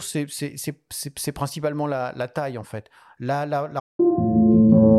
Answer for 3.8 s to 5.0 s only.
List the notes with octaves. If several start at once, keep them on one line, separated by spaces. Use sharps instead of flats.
F4
A2
A3
A2
A2